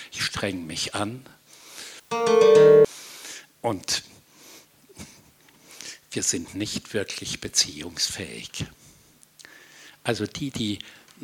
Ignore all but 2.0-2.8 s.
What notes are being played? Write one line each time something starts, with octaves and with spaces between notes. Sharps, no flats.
A#3
A3
G3
D#3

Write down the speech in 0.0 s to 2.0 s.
Ich strenge mich an.